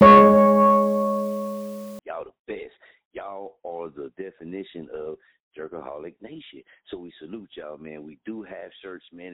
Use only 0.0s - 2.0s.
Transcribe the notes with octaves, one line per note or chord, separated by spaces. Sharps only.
G#3 C#5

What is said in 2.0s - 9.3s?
Y'all the best. Y'all are the definition of Jerkaholic Nation. So we salute y'all, man. We do have shirts, man.